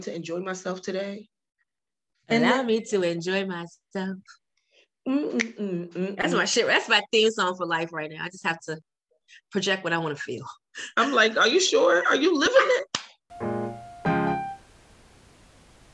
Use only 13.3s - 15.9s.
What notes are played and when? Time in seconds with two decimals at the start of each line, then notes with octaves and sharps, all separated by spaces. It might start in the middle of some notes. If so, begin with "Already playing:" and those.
Already playing: F5
13.40 A#2 G#3
14.05 C#3 F3 G#3 G5
14.27 G5